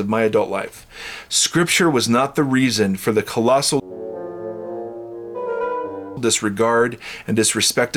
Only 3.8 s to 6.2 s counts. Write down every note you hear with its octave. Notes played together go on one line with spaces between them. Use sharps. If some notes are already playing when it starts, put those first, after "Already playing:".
Already playing: F#2
A2
F3
A2
A#2
A#2
G#3
F#3 B4
A#4
D#3 B4
G2